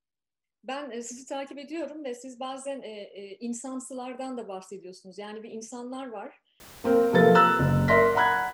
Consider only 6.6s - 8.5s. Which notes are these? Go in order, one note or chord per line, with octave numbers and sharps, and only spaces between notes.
A#3 C4 A#4
C3 F3 A#3 A4 B4 A6
A#5 E6 F#6 A6
F#1
A#4 D5 E5 C6 A#6 B6
F#5 A#5 B5 F#6 G#6